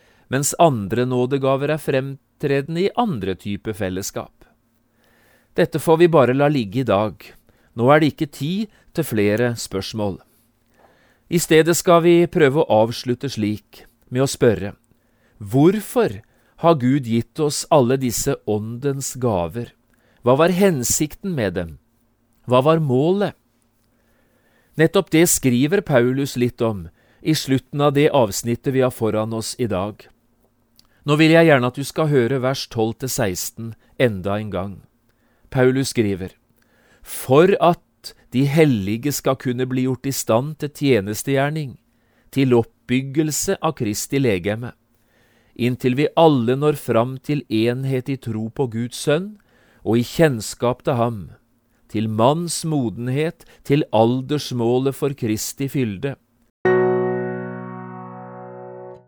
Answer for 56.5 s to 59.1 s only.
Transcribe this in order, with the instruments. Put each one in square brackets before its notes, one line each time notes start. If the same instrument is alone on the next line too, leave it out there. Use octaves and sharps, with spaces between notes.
[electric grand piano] B2 F#3 F#4 F#6 A#6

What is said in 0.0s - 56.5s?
mens andre nådegaver er fremtredende i andre typer fellesskap? Dette får vi bare la ligge i dag. Nå er det ikke tid til flere spørsmål. I stedet skal vi prøve å avslutte slik, med å spørre, hvorfor har Gud gitt oss alle disse åndens gaver? Hva var hensikten med dem? Hva var målet? Nettopp det skriver Paulus litt om i slutten av det avsnittet vi har foran oss i dag. Nå vil jeg gjerne at du skal høre vers 12–16 enda en gang. Paulus skriver, For at de hellige skal kunne bli gjort i stand til tjenestegjerning, til oppbyggelse av Kristi legeme, inntil vi alle når fram til enhet i tro på Guds sønn, og i kjennskap til ham, til manns modenhet, til aldersmålet for Kristi fylde,